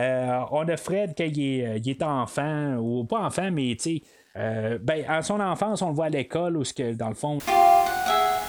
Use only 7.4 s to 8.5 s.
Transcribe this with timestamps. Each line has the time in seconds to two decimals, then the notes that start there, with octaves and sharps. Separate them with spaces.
7.47 F4 G4 F5
7.86 F#5
8.06 G#4 E5 F#5